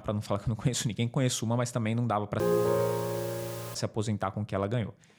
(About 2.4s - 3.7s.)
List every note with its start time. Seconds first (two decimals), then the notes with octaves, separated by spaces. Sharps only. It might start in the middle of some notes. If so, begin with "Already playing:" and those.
Already playing: A#2 F3 G#4 C5
2.65 A#4 C#5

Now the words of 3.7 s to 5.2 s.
se aposentar com o que ela ganhou.